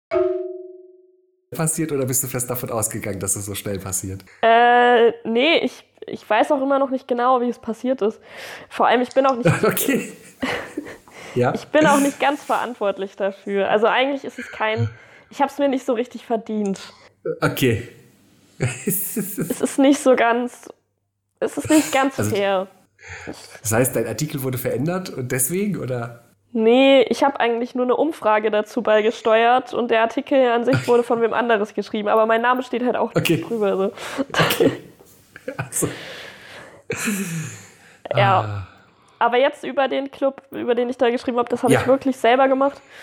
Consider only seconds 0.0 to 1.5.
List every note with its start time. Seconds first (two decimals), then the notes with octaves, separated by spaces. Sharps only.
0.11 F4 F#4 D#5 E5